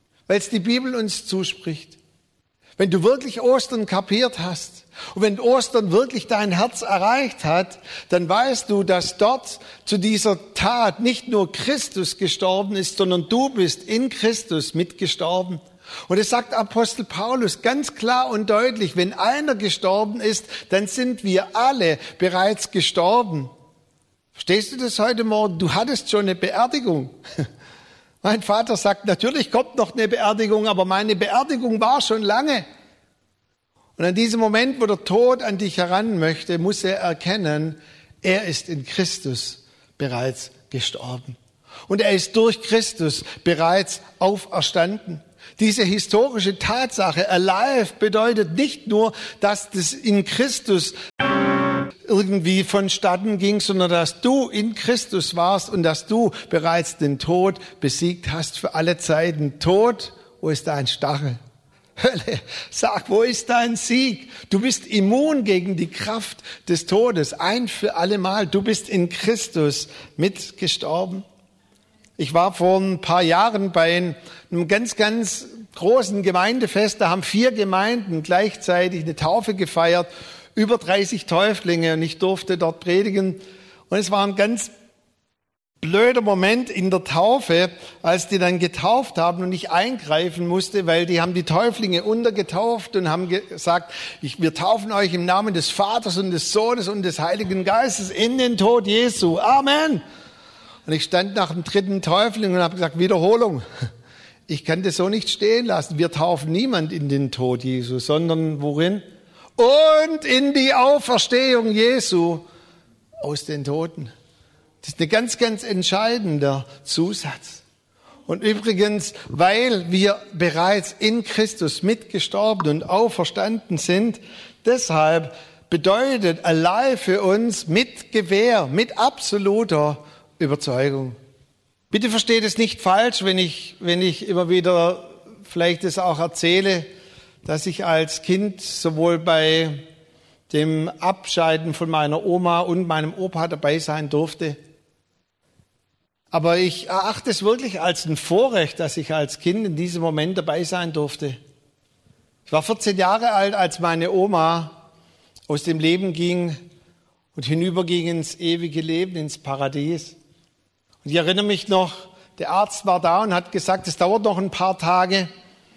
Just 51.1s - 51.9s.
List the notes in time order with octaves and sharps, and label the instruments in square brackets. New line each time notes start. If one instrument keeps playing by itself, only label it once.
[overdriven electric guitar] C3 A3 [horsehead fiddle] G3 C4 [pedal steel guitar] C#4 E5 G5 [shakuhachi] C#5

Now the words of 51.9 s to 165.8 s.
irgendwie vonstatten ging, sondern dass du in Christus warst und dass du bereits den Tod besiegt hast für alle Zeiten. Tod, wo ist dein Stachel? Hölle, sag, wo ist dein Sieg? Du bist immun gegen die Kraft des Todes, ein für allemal. Du bist in Christus mitgestorben. Ich war vor ein paar Jahren bei einem ganz, ganz großen Gemeindefest. Da haben vier Gemeinden gleichzeitig eine Taufe gefeiert, über 30 Täuflinge und ich durfte dort predigen. Und es war ein ganz blöder Moment in der Taufe, als die dann getauft haben und ich eingreifen musste, weil die haben die Täuflinge untergetauft und haben gesagt, ich, wir taufen euch im Namen des Vaters und des Sohnes und des Heiligen Geistes in den Tod Jesu. Amen. Und ich stand nach dem dritten Täufling und habe gesagt, Wiederholung. Ich kann das so nicht stehen lassen. Wir taufen niemand in den Tod Jesu, sondern worin? Und in die Auferstehung Jesu aus den Toten. Das ist ein ganz, ganz entscheidender Zusatz. Und übrigens, weil wir bereits in Christus mitgestorben und auferstanden sind, deshalb bedeutet allein für uns mit Gewähr, mit absoluter Überzeugung. Bitte versteht es nicht falsch, wenn ich, wenn ich immer wieder vielleicht es auch erzähle, dass ich als Kind sowohl bei dem Abscheiden von meiner Oma und meinem Opa dabei sein durfte. Aber ich erachte es wirklich als ein Vorrecht, dass ich als Kind in diesem Moment dabei sein durfte. Ich war 14 Jahre alt, als meine Oma aus dem Leben ging und hinüberging ins ewige Leben, ins Paradies. Und ich erinnere mich noch, der Arzt war da und hat gesagt, es dauert noch ein paar Tage,